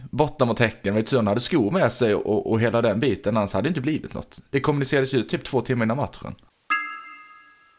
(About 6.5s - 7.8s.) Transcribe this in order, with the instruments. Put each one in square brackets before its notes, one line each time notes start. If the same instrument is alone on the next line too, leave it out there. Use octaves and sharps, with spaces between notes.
[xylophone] D#6 E6 G#6 C7 E7 F7